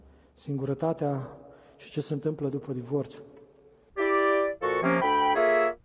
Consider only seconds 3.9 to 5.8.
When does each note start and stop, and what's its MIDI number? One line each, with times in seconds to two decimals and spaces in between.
3.98 4.50 64
3.98 4.50 67
3.98 4.50 74
4.62 4.78 46
4.62 4.78 53
4.62 4.78 66
4.62 4.78 69
4.62 4.78 85
4.83 4.98 48
4.83 4.98 53
4.83 4.98 58
4.83 4.98 61
5.02 5.33 38
5.02 5.33 79
5.02 5.33 83
5.35 5.67 58
5.35 5.67 65
5.35 5.67 68
5.35 5.67 69
5.35 5.67 73
5.35 5.67 76